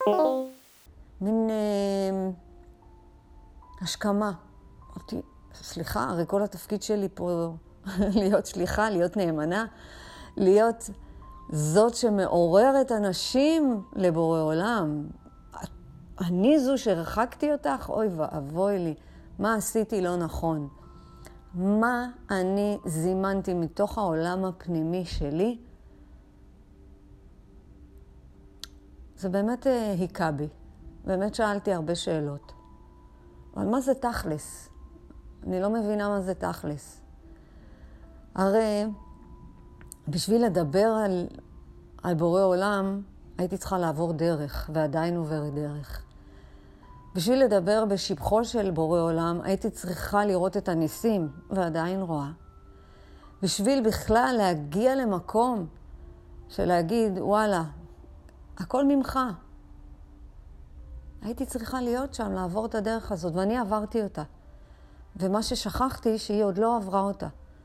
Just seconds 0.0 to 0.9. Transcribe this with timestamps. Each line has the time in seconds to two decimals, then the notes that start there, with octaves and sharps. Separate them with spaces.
0.01 C5
0.07 G#3
0.13 F#4
0.19 D#4
0.25 C4